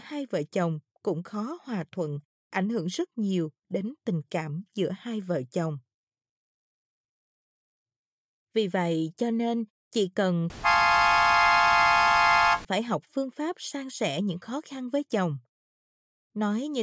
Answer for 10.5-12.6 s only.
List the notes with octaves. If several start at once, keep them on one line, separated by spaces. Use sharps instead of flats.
F5 G#5 A5 C6 C#6 D#6